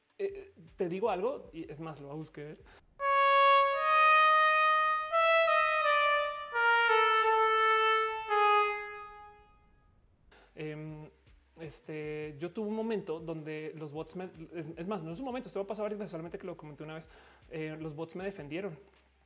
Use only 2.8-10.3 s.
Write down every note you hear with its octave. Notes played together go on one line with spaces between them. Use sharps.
C#5
D#5
E5
D#5
D5
A#4
A4
A4
G#4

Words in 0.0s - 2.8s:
Eh, te digo algo, y es más, lo buscar.